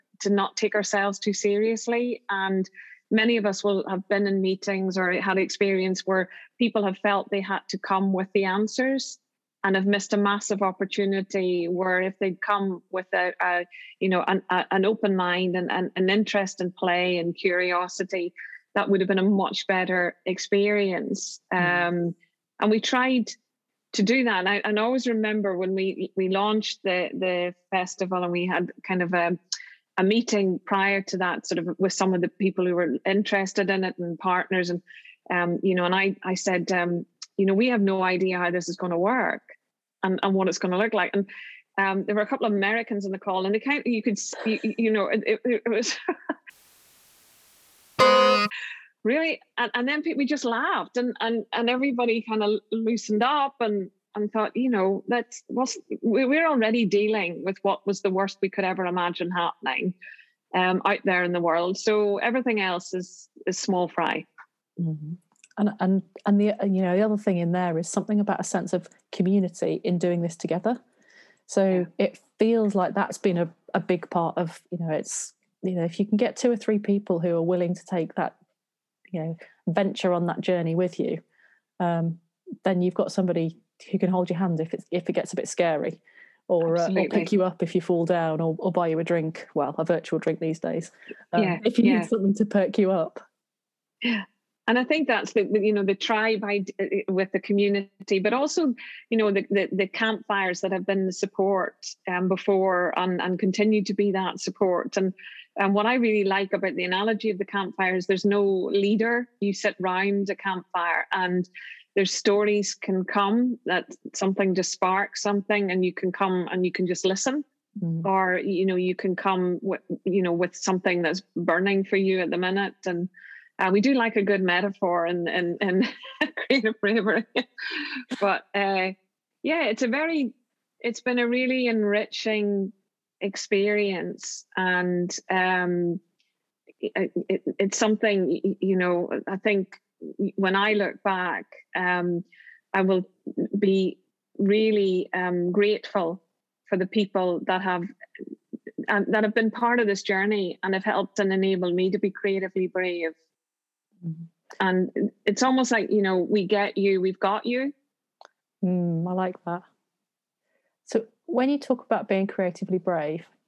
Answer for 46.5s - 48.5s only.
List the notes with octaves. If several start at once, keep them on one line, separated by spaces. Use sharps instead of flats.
G#3 B3 C5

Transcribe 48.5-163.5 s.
really, and, and then we just laughed, and and and everybody kind of loosened up and and thought, you know, that's was we're already dealing with what was the worst we could ever imagine happening um, out there in the world. So everything else is is small fry. Mm-hmm. And and and the you know the other thing in there is something about a sense of community in doing this together. So it feels like that's been a, a big part of, you know, it's, you know, if you can get two or three people who are willing to take that, you know, venture on that journey with you, um, then you've got somebody who can hold your hand if it's if it gets a bit scary. Or, uh, or pick you up if you fall down or, or buy you a drink well a virtual drink these days um, yeah, if you yeah. need something to perk you up yeah and I think that's the, you know the tribe uh, with the community, but also you know the, the, the campfires that have been the support um, before and and continue to be that support. And and what I really like about the analogy of the campfires, there's no leader. You sit round a campfire and there's stories can come that something just sparks something, and you can come and you can just listen. Mm. Or you know you can come with you know with something that's burning for you at the minute, and uh, we do like a good metaphor and and and creative bravery, but uh, yeah, it's a very, it's been a really enriching experience, and um, it, it, it's something you know. I think when I look back, um, I will be really um, grateful for the people that have um, that have been part of this journey and have helped and enabled me to be creatively brave Mm-hmm. And it's almost like, you know, we get you, we've got you. Mm, I like that. So when you talk about being creatively brave,